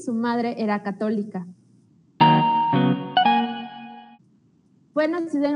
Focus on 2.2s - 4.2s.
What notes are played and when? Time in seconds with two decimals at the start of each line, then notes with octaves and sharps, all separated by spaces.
2.21 D#3 F#3 A#3 A#5
2.73 C#3 F#3 B3
3.17 F#5
3.25 A#3 G#5